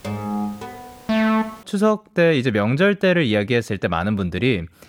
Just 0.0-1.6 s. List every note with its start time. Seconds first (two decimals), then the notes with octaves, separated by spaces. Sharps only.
0.05 G#2
0.61 B3
1.09 A3